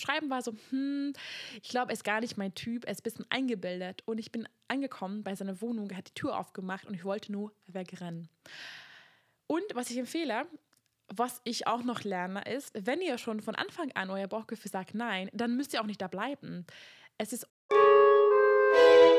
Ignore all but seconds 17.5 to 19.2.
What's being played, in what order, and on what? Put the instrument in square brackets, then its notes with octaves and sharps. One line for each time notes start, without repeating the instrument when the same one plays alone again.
[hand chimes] G#4 A4 [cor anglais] C#5
[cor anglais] C5
[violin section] E4 G#4 B4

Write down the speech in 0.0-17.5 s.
Schreiben war, so, hm, ich glaube, er ist gar nicht mein Typ, er ist ein bisschen eingebildet. Und ich bin angekommen bei seiner Wohnung, er hat die Tür aufgemacht und ich wollte nur wegrennen. Und was ich empfehle, was ich auch noch lerne, ist, wenn ihr schon von Anfang an euer Bauchgefühl sagt nein, dann müsst ihr auch nicht da bleiben. Es ist